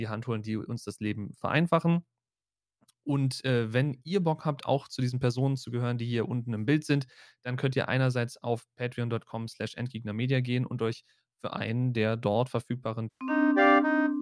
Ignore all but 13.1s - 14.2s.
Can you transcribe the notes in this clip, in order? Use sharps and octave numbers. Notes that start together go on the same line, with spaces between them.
C4
D4 D#4
G4 D5 F5
D#4